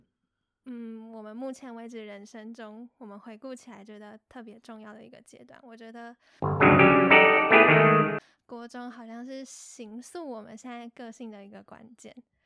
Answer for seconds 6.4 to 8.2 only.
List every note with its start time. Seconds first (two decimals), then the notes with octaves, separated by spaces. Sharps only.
6.42 G1
6.60 D2 G2 C#3 F#3 G#3
6.79 F#3 G3 C#4 G4
7.11 D#4 G4 A4 D5 D#5 F#5
7.50 A3 B3 E4 G4 G#4 B4
7.68 D#3 G#3 A3